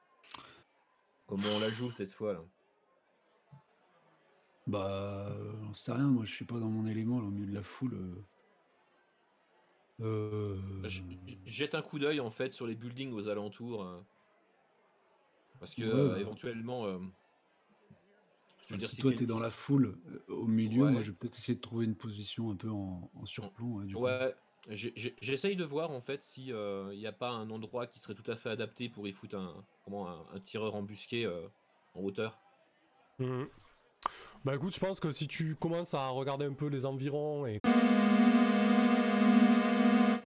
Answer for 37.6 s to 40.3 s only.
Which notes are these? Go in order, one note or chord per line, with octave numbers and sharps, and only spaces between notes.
G#3 A#3 B3